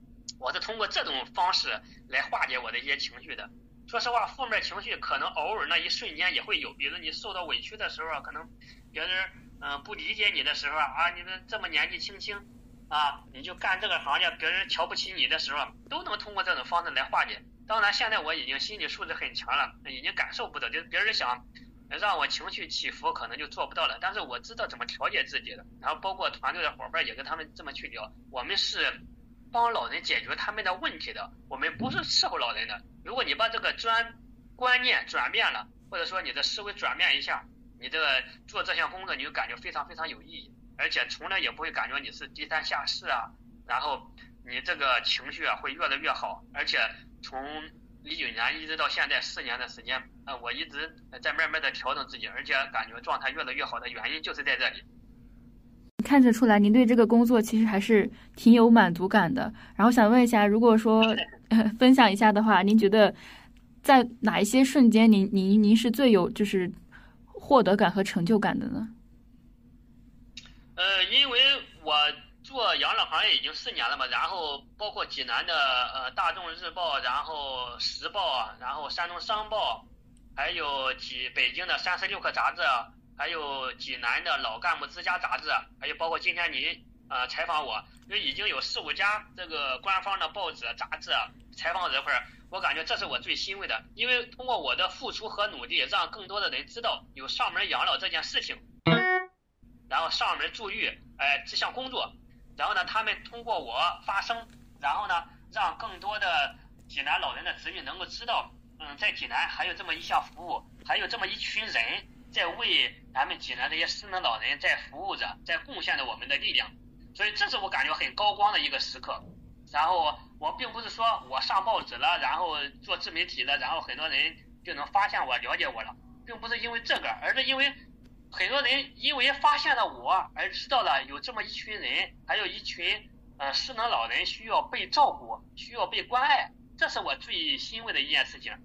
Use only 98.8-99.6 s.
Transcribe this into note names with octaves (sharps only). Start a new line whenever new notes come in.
E3
A#3
F#4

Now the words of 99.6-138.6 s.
然后上门助育哎这项工作，然后呢他们通过我发声，然后呢让更多的济南老人的子女能够知道，嗯在济南还有这么一项服务，还有这么一群人。在为咱们济南这些失能老人在服务着，在贡献着我们的力量，所以这是我感觉很高光的一个时刻。然后我并不是说我上报纸了，然后做自媒体了，然后很多人就能发现我、了解我了，并不是因为这个，而是因为很多人因为发现了我而知道了有这么一群人，还有一群呃失能老人需要被照顾、需要被关爱，这是我最欣慰的一件事情。